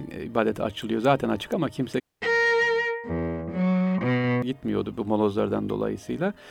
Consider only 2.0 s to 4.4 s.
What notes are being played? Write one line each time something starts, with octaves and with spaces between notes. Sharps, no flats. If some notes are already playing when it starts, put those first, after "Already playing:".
A#4
E2
F#3
B2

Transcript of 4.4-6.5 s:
gitmiyordu bu molozlardan dolayısıyla.